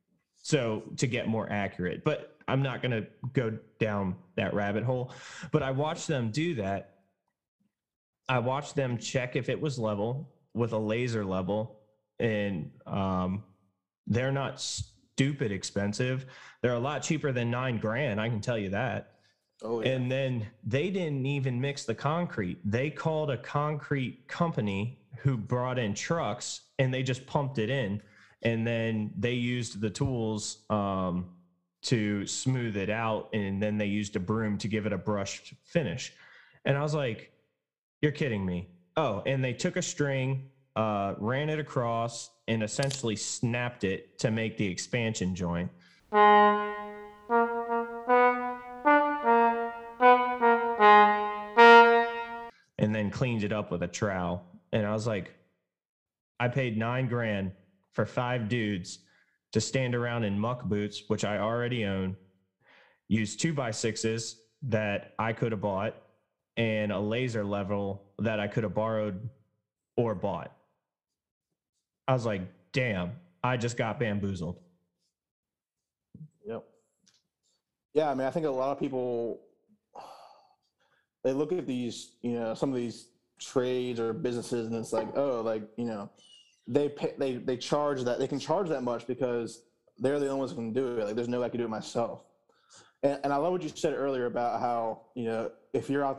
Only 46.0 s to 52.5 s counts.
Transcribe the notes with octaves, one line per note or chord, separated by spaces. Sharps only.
G#3
A#3
A#3
B3
D4
A#3
B3
A#3
G#3
A#3